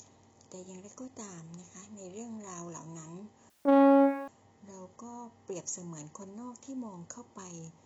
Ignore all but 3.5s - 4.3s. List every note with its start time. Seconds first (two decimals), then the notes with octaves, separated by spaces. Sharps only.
3.66 C#4